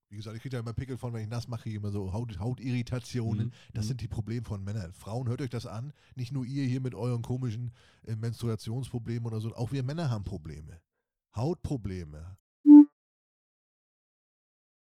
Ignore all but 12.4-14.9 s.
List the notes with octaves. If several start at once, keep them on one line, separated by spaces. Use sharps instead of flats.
D4